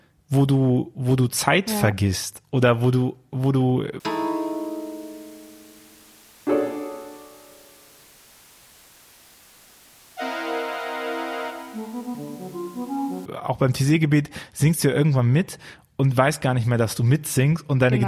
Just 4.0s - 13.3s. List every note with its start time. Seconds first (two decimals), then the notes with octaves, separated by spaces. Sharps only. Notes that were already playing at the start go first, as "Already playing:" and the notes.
4.05 G#3 A3 D#4 E4
6.47 D4 F#4 G#4 A4 C#5 D5
10.17 C4 E4 A#4 D#5 F5 F#5
11.73 A3
11.92 B3
12.05 B3
12.16 D3
12.38 F#3
12.52 F4
12.74 B3
12.88 C#4
13.09 F#3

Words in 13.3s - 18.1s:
auch beim TC-Gebet singst du ja irgendwann mit und weißt gar nicht mehr, dass du mitsingst und deine genau.